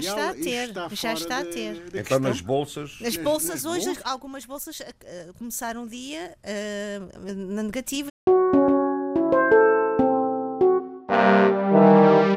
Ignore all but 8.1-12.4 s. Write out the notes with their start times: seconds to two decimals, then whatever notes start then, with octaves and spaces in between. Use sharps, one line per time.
8.27 F#4
8.53 C#4
8.68 C#4
9.16 E4
9.32 C5
9.51 A4
9.99 C4
10.61 F#4
11.09 G2 C3 G3 A#3
11.72 D#3 E3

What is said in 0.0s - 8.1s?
Já está a ter, está já está a ter. De, de então nas bolsas. As bolsas nas, hoje, bolsas? algumas bolsas uh, começaram o dia uh, na negativa.